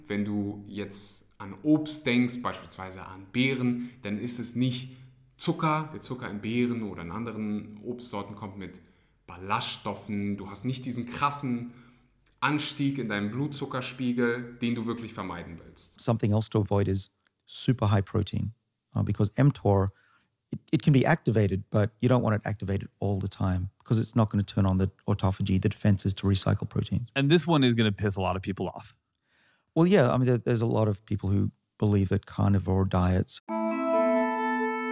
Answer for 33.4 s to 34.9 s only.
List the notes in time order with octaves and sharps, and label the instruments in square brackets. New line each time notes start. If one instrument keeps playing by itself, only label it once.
[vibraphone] A3 [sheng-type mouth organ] E4
[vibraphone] C4 [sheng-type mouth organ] E5
[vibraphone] B3 [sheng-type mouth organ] A4
[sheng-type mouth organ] A5
A4
A4